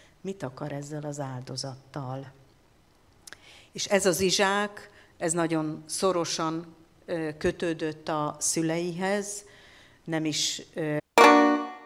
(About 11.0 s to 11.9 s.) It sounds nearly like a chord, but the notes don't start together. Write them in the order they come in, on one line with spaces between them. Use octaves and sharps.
A#3 F#4 D4